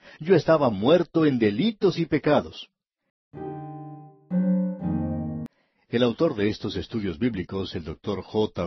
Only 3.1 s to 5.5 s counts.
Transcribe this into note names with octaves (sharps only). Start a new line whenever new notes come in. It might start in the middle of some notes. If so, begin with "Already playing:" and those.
D3 D#4 G4
F#3 D4 B4 C5
F2 G#2 D#3 A3 A#3 D#4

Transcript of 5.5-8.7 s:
El autor de estos estudios bíblicos, el doctor J.